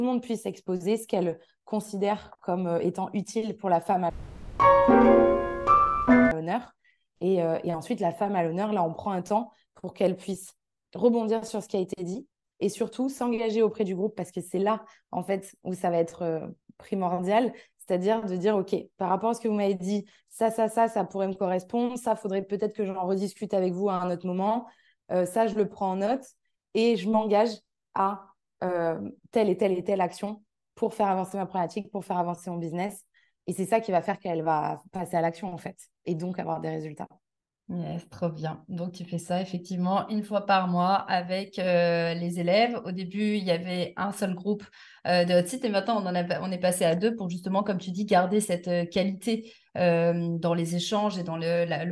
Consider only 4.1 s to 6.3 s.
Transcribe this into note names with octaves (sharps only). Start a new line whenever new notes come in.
C#5 A#5 C#6
A#3 C4 G4 A#4 B4
F4 C#5
D6 E6
B3 E5 A6 C7